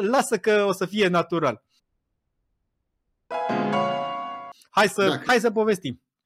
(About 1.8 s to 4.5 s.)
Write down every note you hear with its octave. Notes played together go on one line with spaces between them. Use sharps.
B4 E5 F5 G#5
D2 B2 F3 G#3 C4
C#5 F5 F#5 B5 C#6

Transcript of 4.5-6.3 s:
Hai să, da, hai să povestim.